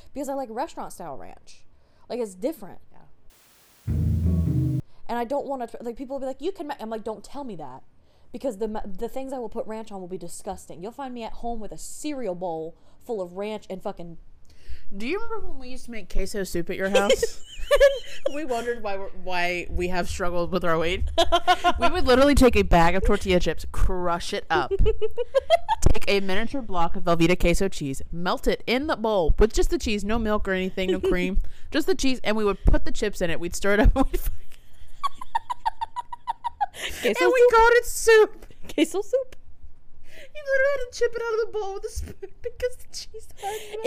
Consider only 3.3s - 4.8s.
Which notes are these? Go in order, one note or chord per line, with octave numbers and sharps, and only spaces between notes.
A1 E2 A2 D3
E2 F#3
C3 D#3